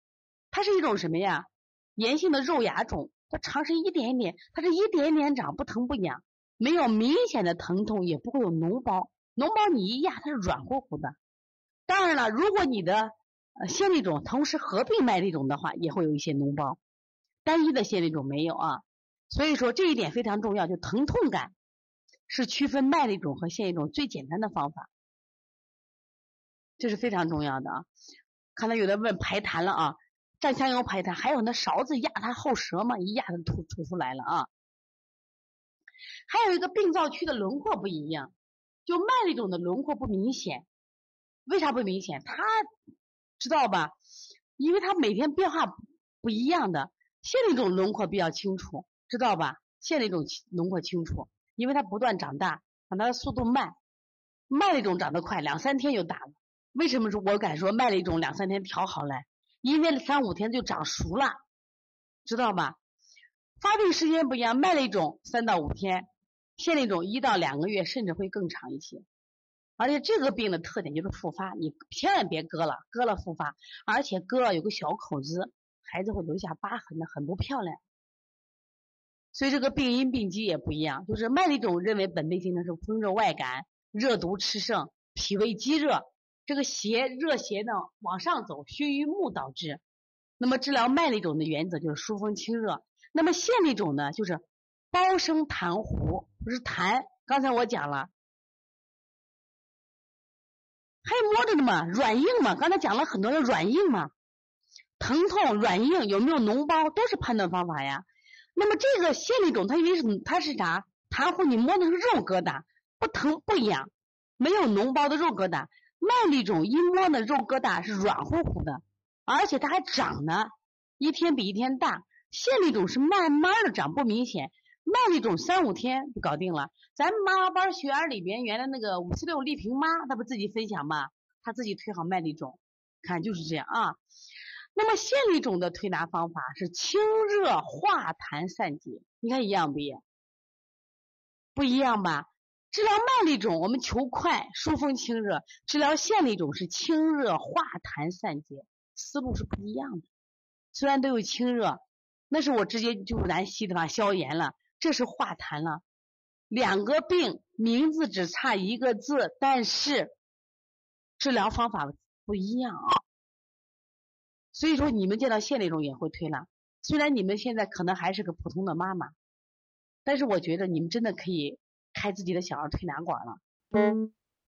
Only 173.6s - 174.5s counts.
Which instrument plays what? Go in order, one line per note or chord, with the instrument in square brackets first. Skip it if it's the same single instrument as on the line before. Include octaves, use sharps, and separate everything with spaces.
[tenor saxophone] G#3 [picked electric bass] A3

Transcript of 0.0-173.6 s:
它是一种什么呀？炎性的肉芽肿，它长是一点点，它是一点点长，不疼不痒，没有明显的疼痛，也不会有脓包。脓包你一压，它是软乎乎的。当然了，如果你的呃腺粒肿同时合并麦粒肿的话，也会有一些脓包。单一的腺粒肿没有啊，所以说这一点非常重要。就疼痛感是区分麦粒肿和腺粒肿最简单的方法，这是非常重要的啊。看到有的问排痰了啊，蘸香油排痰，还有那勺子压它后舌嘛，一压就吐吐出来了啊。还有一个病灶区的轮廓不一样。就麦粒肿的轮廓不明显，为啥不明显？他知道吧？因为他每天变化不一样的。腺粒肿轮廓比较清楚，知道吧？腺粒肿轮廓清楚，因为它不断长大，它的速度慢。慢粒肿长得快，两三天就大了。为什么说我敢说麦粒肿两三天调好了？因为三五天就长熟了，知道吧？发病时间不一样，麦粒肿三到五天。腺粒肿一到两个月，甚至会更长一些，而且这个病的特点就是复发，你千万别割了，割了复发，而且割了有个小口子，孩子会留下疤痕的，很不漂亮。所以这个病因病机也不一样，就是麦粒肿认为本病形成是风热外感、热毒炽盛、脾胃积热，这个邪热邪呢往上走，熏于目导致。那么治疗麦粒肿的原则就是疏风清热。那么腺粒肿呢，就是包生痰糊。不是痰，刚才我讲了，还摸着呢嘛，软硬嘛，刚才讲了很多的软硬嘛，疼痛、软硬有没有脓包都是判断方法呀。那么这个腺粒肿，它因为是它是啥？痰糊你摸的是肉疙瘩，不疼不痒，没有脓包的肉疙瘩。麦粒肿一摸呢肉疙瘩是软乎乎的，而且它还长呢，一天比一天大。腺粒肿是慢慢的长，不明显。麦粒肿三五天就搞定了。咱妈妈班学员里边，原来那个五四六丽萍妈，她不自己分享吗？她自己推好麦粒肿，看就是这样啊。那么腺粒肿的推拿方法是清热化痰散结，你看一样不一样？不一样吧？治疗慢粒肿我们求快疏风清热，治疗腺粒肿是清热化痰散结，思路是不一样的。虽然都有清热，那是我直接就是咱西的话消炎了。这是化痰了，两个病名字只差一个字，但是治疗方法不一样啊。所以说，你们见到腺粒肿也会推拿，虽然你们现在可能还是个普通的妈妈，但是我觉得你们真的可以开自己的小儿推拿馆了。